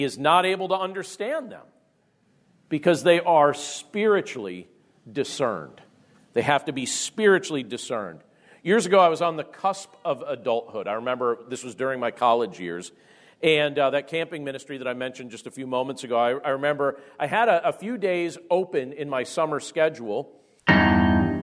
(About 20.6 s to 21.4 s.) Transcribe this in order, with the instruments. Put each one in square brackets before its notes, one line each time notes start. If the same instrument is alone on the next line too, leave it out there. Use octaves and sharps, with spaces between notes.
[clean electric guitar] E2 G2 D#4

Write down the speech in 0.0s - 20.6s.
is not able to understand them because they are spiritually discerned. They have to be spiritually discerned. Years ago, I was on the cusp of adulthood. I remember this was during my college years. And uh, that camping ministry that I mentioned just a few moments ago, I, I remember I had a, a few days open in my summer schedule